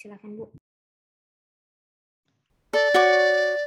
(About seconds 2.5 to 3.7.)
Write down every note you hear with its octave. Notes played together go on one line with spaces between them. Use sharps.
A4 D5
F#4 C#5 D6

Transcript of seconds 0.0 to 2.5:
Silakan Bu.